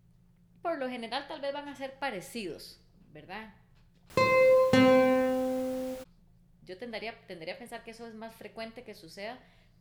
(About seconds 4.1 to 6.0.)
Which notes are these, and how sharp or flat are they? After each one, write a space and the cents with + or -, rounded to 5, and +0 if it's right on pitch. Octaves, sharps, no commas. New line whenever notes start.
C5 -15
C4 -25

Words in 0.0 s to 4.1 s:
Por lo general tal vez van a ser parecidos, ¿verdad?